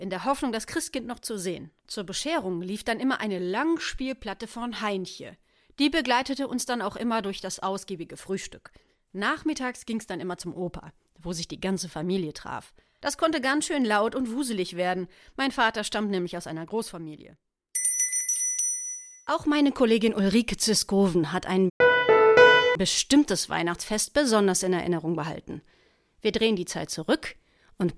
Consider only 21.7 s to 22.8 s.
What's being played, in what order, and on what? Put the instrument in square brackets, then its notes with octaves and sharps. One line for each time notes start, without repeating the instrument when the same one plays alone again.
[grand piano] B4
A4
B4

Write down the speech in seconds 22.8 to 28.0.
bestimmtes Weihnachtsfest besonders in Erinnerung behalten. Wir drehen die Zeit zurück und